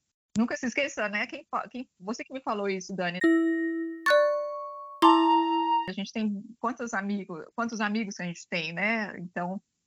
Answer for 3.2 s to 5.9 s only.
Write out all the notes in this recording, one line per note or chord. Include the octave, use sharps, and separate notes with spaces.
E4 A#6
D5 C#6 F#6 A6
E4 A5 A#5 C6 D6